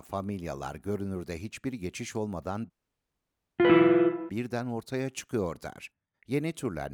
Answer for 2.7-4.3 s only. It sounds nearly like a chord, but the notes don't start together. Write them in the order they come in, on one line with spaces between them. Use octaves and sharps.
F4 B4 E4